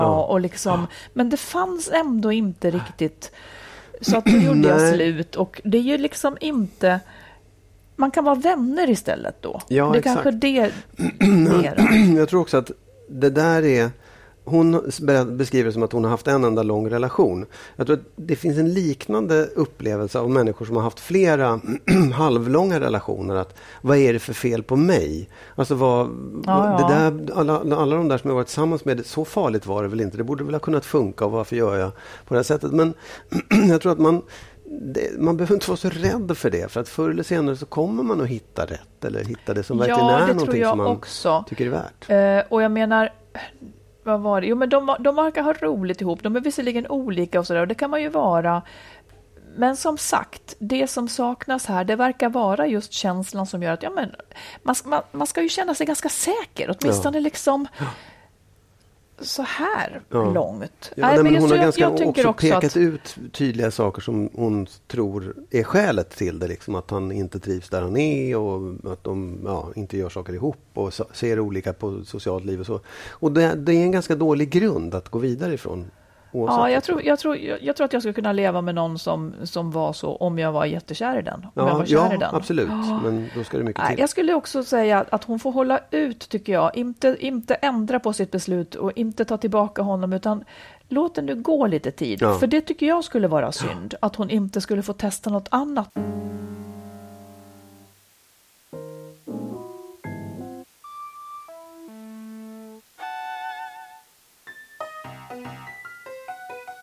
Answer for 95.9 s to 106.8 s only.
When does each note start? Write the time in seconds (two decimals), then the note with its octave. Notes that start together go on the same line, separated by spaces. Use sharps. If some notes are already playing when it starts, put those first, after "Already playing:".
95.96 G2 G#3
98.72 D#3 A#4 C5
99.27 A#2 G#3 A3 C4 D4 D#4
99.51 F4 F#4 D#5 B5
100.04 G1 G#2 E3 A5 G#6 C7
100.37 C4 F4 F#5
100.84 D6
101.48 E4
101.88 A3
102.98 F#5 A5
104.47 A6
104.80 D#5
105.04 C2
105.30 B3
105.45 C2
105.67 B6
105.85 F6
106.06 C5
106.28 F#5
106.50 B4
106.67 F#5